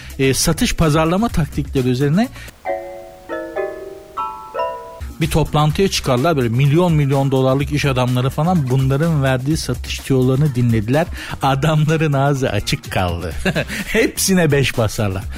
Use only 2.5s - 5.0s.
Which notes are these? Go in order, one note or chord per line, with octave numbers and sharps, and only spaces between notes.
F4 C#5 E5 F#5 G#5
E4 A#4 C5 D#5
F#4 G4 A4 D5 D#5 G5
A5 B5 C#6 E6
A#4 C5 D5 E5 B5